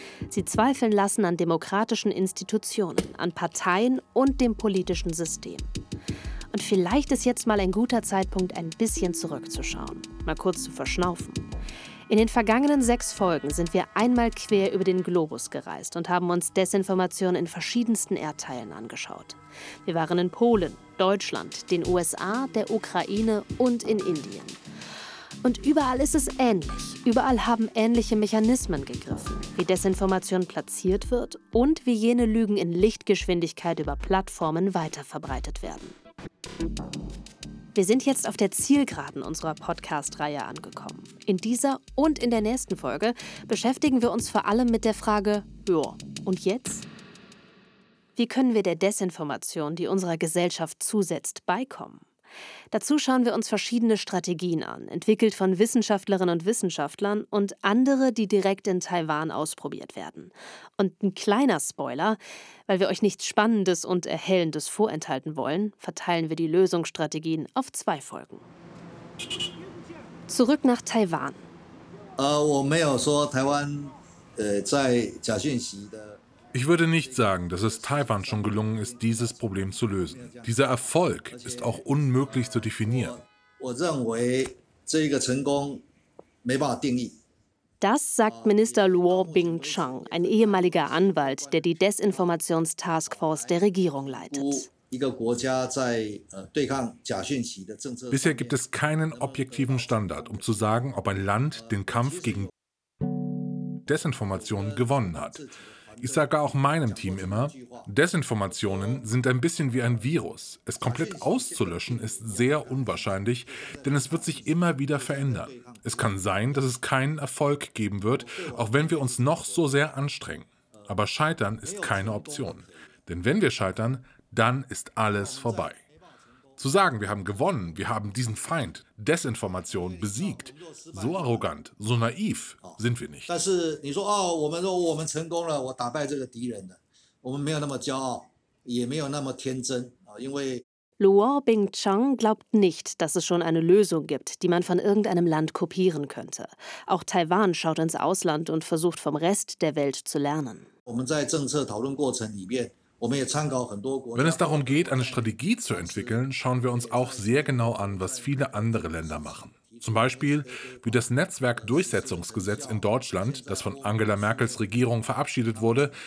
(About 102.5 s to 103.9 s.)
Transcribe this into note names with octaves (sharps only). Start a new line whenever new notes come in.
D3 F#3 B3